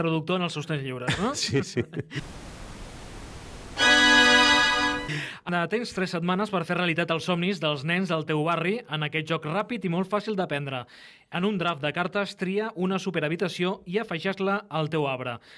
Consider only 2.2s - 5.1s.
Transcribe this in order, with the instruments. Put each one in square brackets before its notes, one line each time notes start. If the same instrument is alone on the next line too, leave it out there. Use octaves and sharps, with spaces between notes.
[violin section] B3 D4 B5 D#6 F#6 G#6